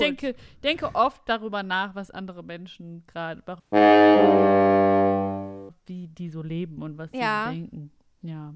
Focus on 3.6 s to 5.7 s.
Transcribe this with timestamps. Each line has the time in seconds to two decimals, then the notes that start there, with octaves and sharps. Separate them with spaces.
3.73 G#2
4.17 G2